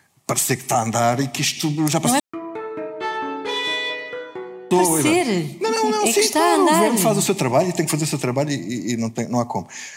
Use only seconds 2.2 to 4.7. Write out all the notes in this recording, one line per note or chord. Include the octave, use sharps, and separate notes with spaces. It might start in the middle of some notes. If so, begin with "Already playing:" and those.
E4
A4
D#4
F#4 A4
C#4
G#4 B4
D#4
D#5
B4
F#4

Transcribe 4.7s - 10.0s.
Não é parecer. Não, não, não. É sim, está a andar. O governo faz o seu trabalho e tem que fazer o seu trabalho e, e não, tem, não há como.